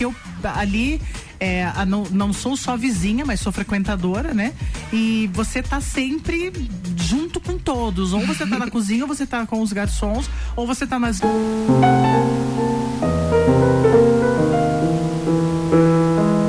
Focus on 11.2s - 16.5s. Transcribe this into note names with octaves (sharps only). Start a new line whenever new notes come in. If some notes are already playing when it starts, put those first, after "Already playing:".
A3 G#5
C3
F#5
A5
A#3 G#5
A#3 A5
E2 D#5
A#4
C3
B4
A4
A#3 A#4
B4
D#3
F5
E3
E3
E3
G#3